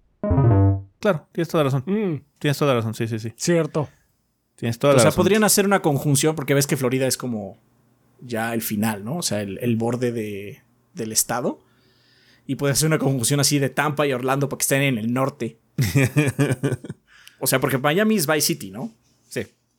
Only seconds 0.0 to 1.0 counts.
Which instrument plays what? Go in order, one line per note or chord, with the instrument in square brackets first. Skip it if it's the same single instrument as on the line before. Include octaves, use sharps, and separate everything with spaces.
[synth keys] G#3
F2
C#3
A#2
G2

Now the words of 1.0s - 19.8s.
claro. Tienes toda la razón. Mm. Tienes toda la razón, sí, sí, sí. Cierto. Tienes toda la razón. O sea, podrían hacer una conjunción porque ves que Florida es como ya el final, ¿no? O sea, el, borde de, del estado. Y puede hacer una conjunción así de Tampa y Orlando porque estén en el norte. o sea, porque Miami es Vice City, ¿no?